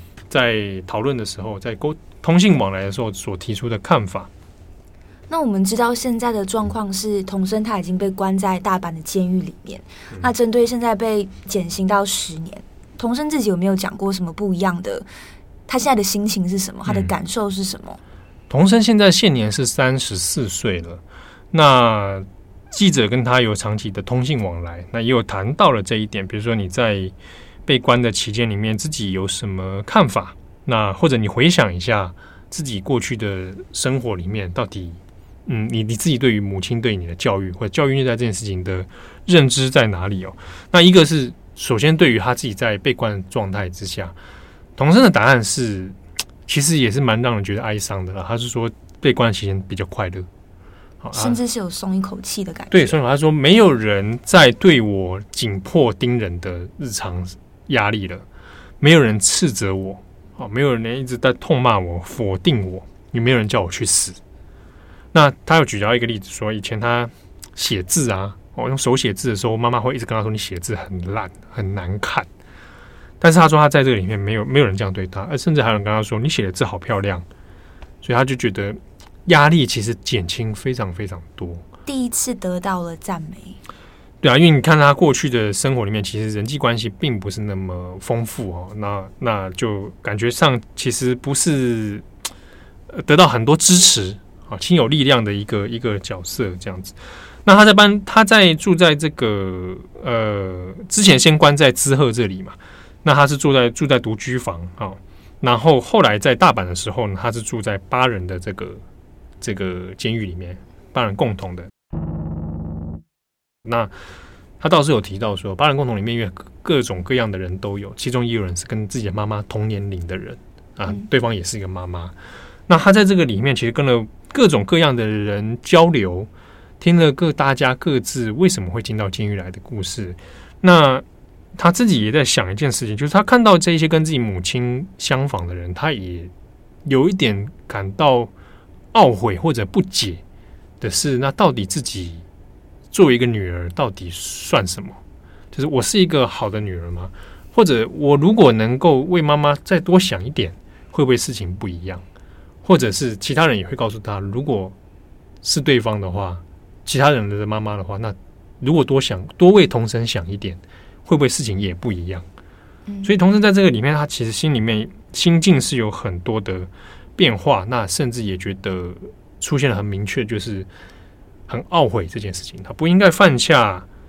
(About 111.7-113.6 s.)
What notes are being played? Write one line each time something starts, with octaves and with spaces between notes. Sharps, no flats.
G1 D2 E3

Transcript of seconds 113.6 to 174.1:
那他倒是有提到说，八人共同里面因为各种各样的人都有，其中也有人是跟自己的妈妈同年龄的人啊，对方也是一个妈妈。那他在这个里面其实跟了各种各样的人交流，听了各大家各自为什么会进到监狱来的故事。那他自己也在想一件事情，就是他看到这些跟自己母亲相仿的人，他也有一点感到懊悔或者不解的是，那到底自己作为一个女儿，到底算什么？就是我是一个好的女儿吗？或者我如果能够为妈妈再多想一点，会不会事情不一样？或者是其他人也会告诉他，如果是对方的话，其他人的妈妈的话，那如果多想多为童声想一点。会不会事情也不一样？所以童声在这个里面，他其实心里面心境是有很多的变化，那甚至也觉得出现了很明确，就是很懊悔这件事情，他不应该犯下